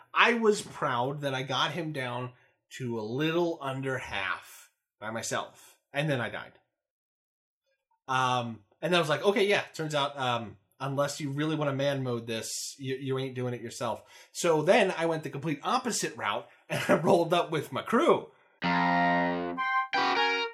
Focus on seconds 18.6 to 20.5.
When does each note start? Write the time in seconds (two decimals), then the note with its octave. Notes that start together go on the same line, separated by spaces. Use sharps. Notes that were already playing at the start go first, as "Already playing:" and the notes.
18.64 F2 F5 A#5 B5
19.57 G5 C6
19.94 C#4 F#4 B4 G5
20.16 C#4 F#4 A#4 G#5